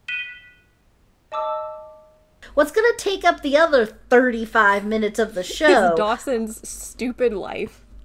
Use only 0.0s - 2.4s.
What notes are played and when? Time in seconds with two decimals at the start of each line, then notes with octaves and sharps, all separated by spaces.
0.08 F#6 B6 D#7 E7 G7
1.32 D#5 A5 D6 E6